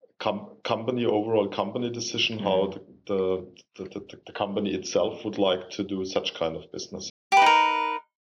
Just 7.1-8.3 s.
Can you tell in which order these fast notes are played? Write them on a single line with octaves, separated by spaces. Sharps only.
G4 B4 D#4 A#4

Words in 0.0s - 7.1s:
com- company overall company decision how the the, the, the, company itself would like to do such kind of business.